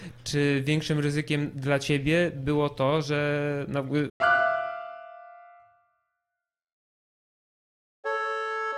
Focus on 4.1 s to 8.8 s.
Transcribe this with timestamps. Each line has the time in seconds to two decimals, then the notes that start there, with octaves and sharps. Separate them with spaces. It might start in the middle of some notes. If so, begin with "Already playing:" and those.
4.20 E5 F5 D6 F6 F#6
8.05 A4 C#5